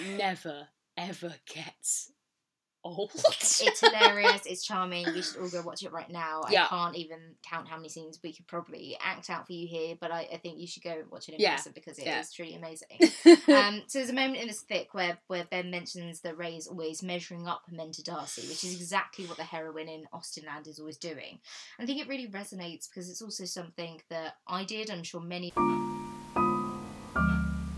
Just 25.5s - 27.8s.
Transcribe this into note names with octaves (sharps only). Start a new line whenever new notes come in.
D3 G#3 B3 D4 F4 A#5 D6
D3 G#3 B3 D4 F4 B5 D#6
D2 D3 F3 G#3 D6 F6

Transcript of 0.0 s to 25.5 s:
never ever gets old. It's hilarious. It's charming. We should all go watch it right now. Yeah. I can't even count how many scenes we could probably act out for you here, but I, I think you should go watch it in Yeah. person because it is Yeah. truly amazing. um, so there's a moment in this thick where, where Ben mentions that Rey is always measuring up to Darcy, which is exactly what the heroine in Austenland is always doing. I think it really resonates because it's also something that I did, I'm sure many